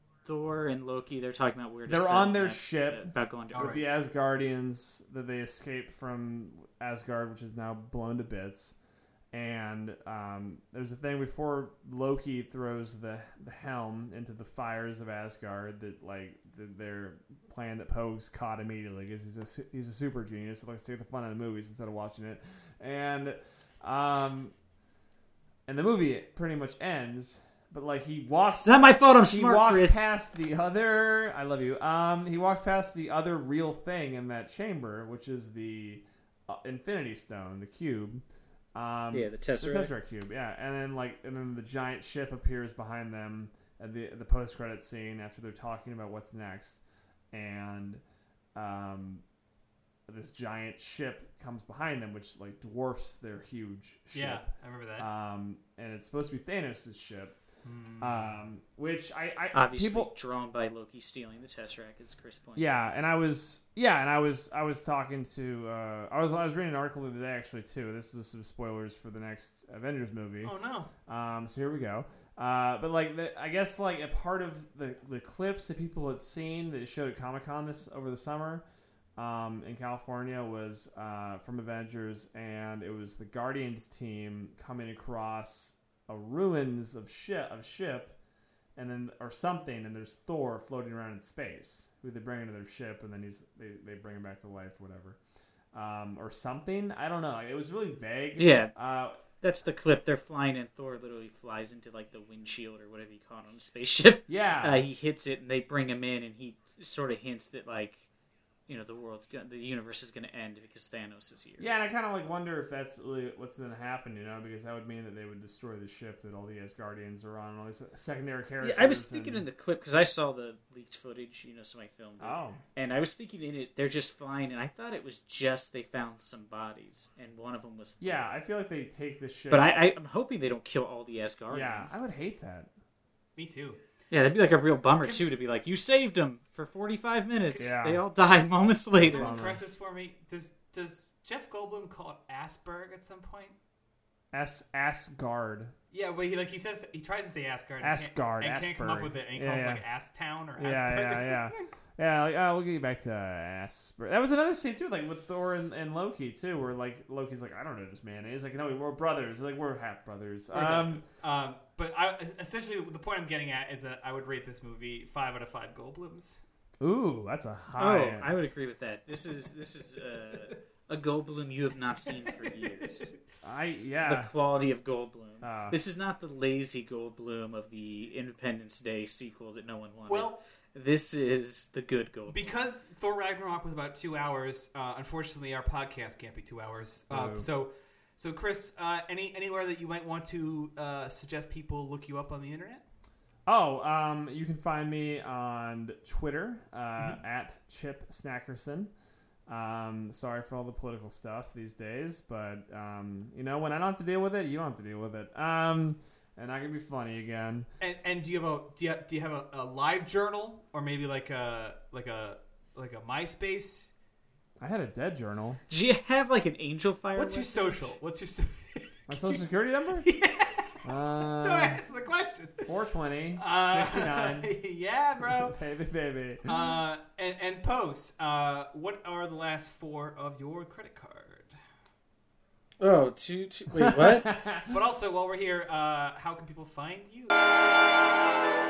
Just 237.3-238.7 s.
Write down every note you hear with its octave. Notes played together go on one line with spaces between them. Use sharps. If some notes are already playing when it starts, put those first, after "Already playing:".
Already playing: E2 D3 G#3 D5 F5
C5 E5
B4 D5
B4